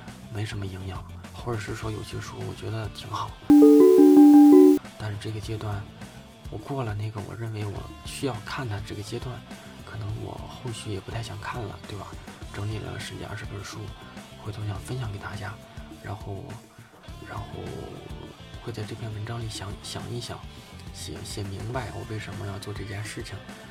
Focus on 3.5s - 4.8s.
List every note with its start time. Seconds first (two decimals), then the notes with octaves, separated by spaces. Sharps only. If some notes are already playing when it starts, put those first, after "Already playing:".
Already playing: D4
3.62 A4
3.80 F#4
3.98 D4
4.17 D4
4.34 D4
4.52 F#4